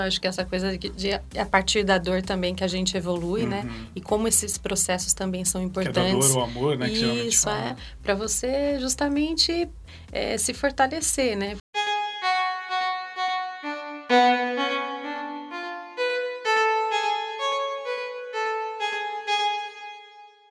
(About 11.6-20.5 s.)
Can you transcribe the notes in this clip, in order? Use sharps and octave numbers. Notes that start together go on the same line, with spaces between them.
G#4
F#4
F#4
F#4
D4
B3
C#4
D4
F4
B4
A4
G#4
C#5
B4
A4
G#4
G#4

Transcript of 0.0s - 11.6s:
acho que essa coisa de, de a partir da dor também que a gente evolui, né? uhum. né? E como esses processos também são importantes. Que é da dor o amor, né? Isso, é. Para você justamente é, se fortalecer, né?